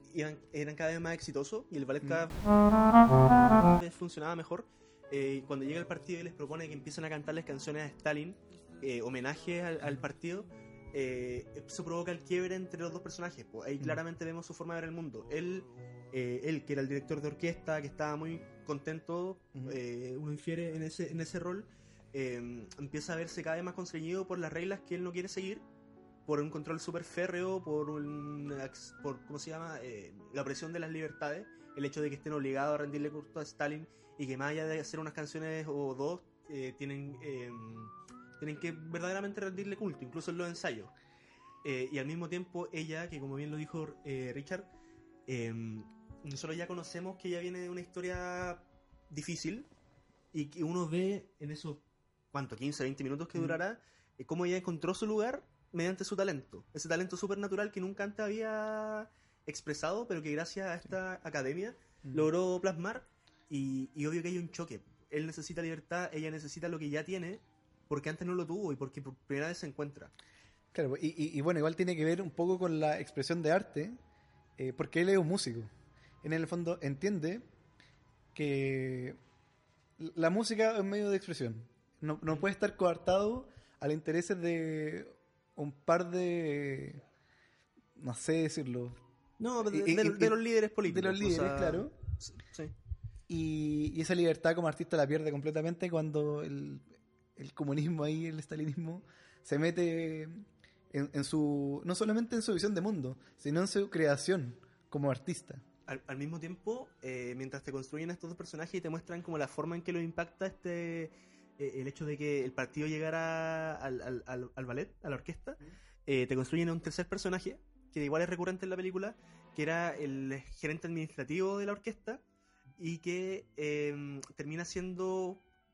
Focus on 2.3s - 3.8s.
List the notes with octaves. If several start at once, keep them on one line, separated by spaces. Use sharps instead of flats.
G#3
A3
A#3
C3
B3
A3
F3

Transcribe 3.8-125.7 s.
vez funcionaba mejor, eh, cuando llega el partido y les propone que empiecen a cantarles canciones a Stalin, eh, homenaje al, al partido, eh, eso provoca el quiebre entre los dos personajes. pues. ahí claramente vemos su forma de ver el mundo. Él, eh, él, que era el director de orquesta, que estaba muy contento, eh, uno infiere en ese, en ese rol, eh, empieza a verse cada vez más constreñido por las reglas que él no quiere seguir, por un control súper férreo, por un, por, ¿cómo se llama? Eh, la opresión de las libertades, el hecho de que estén obligados a rendirle culto a Stalin y que más allá de hacer unas canciones o dos, eh, tienen, tienen que verdaderamente rendirle culto, incluso en los ensayos. Eh, y al mismo tiempo ella, que como bien lo dijo eh, Richard, eh, nosotros ya conocemos que ella viene de una historia difícil y que uno ve en esos, ¿cuánto? 15, 20 minutos que durará, eh, cómo ella encontró su lugar mediante su talento. Ese talento supernatural que nunca antes había expresado, pero que gracias a esta academia logró plasmar. Y, y obvio que hay un choque. Él necesita libertad, ella necesita lo que ya tiene, porque antes no lo tuvo y porque por primera vez se encuentra. Claro, y, y- y bueno, igual tiene que ver un poco con la expresión de arte, eh, porque él es un músico. En el fondo entiende que la música es un medio de expresión. No, no puede estar coartado a los intereses de un par de... no sé decirlo. No, de, de- los líderes políticos. de los líderes, o sea, claro. Sí. Y, y esa libertad como artista la pierde completamente cuando el, el comunismo ahí, el estalinismo, se mete en, en su. no solamente en su visión de mundo, sino en su creación como artista. al, al mismo tiempo, eh, mientras te construyen estos dos personajes y te muestran como la forma en que lo impacta este eh, el hecho de que el partido llegara al, al, al- al ballet, a la orquesta, eh, te construyen a un tercer personaje, que igual es recurrente en la película, que era el gerente administrativo de la orquesta y que eh, termina siendo,